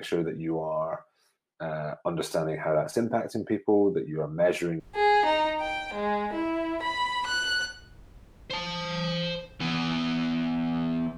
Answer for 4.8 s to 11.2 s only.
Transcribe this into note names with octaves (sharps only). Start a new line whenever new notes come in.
G#4
D#4
G5
G#3
E4
B5
F#6
C5 A5
E3 B3